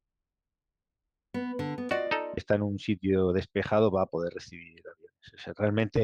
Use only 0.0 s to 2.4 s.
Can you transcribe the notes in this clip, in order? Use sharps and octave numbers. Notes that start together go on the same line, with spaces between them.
B3
D3
B3
F4 F#4 D5 D#5
D#4 A4